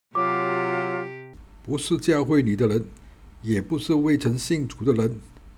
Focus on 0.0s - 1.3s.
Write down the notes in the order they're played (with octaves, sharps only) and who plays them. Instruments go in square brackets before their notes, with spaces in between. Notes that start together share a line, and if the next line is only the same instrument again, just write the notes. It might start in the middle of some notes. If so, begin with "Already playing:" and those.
[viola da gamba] C3 G4 [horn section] F#3 [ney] F4 [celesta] D6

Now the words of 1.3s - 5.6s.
不是教会里的人，也不是未曾信主的人。